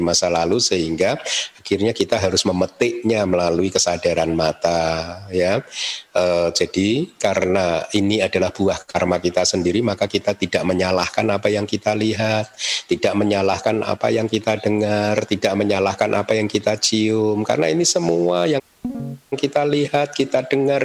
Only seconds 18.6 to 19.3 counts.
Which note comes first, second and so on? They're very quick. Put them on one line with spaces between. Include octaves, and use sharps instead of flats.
B3 C#4 A#3 C#3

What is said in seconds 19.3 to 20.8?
kita lihat, kita dengar,